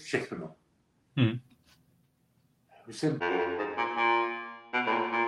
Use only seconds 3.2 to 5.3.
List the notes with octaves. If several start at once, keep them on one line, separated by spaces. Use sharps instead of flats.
F2
F#2
F2
G#2
A#2
A#2
B2
A2
A#2
A#2